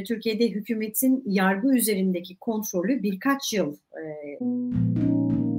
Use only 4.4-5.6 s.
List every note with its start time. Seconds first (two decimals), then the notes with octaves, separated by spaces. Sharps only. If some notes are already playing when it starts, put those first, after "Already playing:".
Already playing: B3
4.72 A#2 F3 G#3
4.96 D#4
5.01 C#4
5.30 D#3 A#3